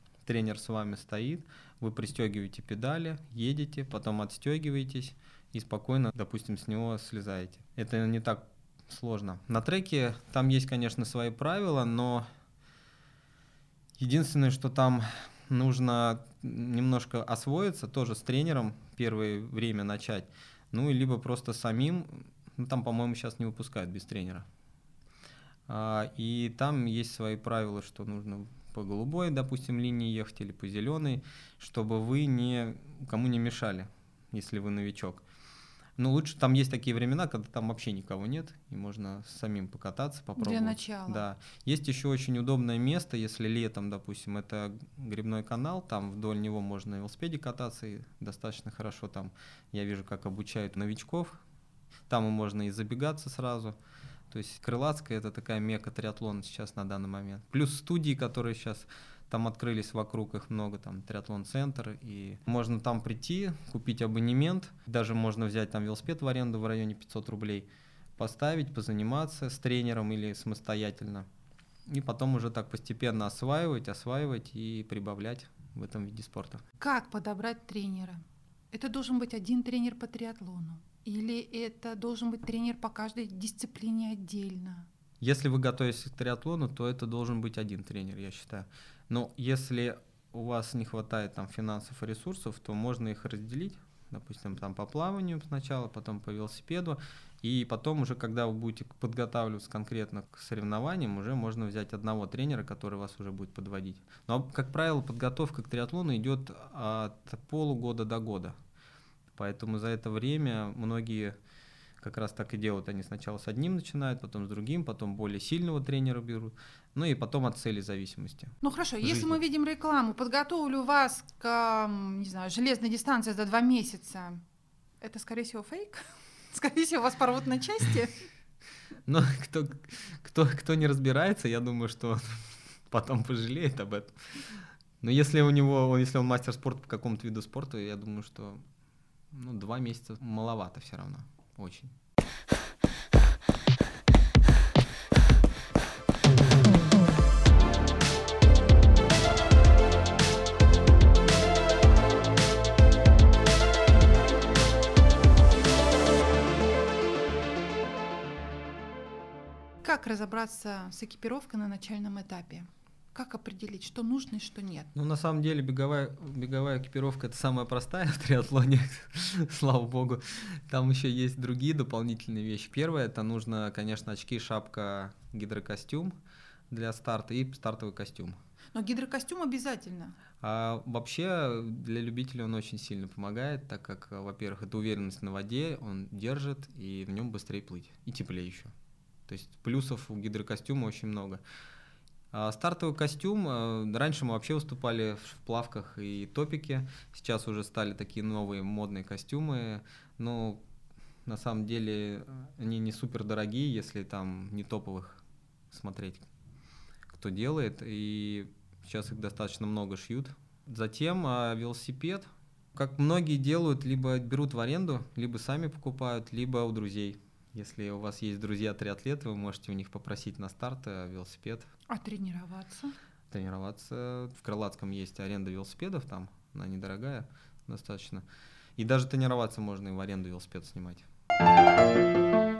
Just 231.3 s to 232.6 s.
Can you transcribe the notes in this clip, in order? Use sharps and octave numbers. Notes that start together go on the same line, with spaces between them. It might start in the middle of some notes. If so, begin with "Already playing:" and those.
Already playing: F5
F2
A5
F3 G5
F5
A#2 E5
F3
F3
A3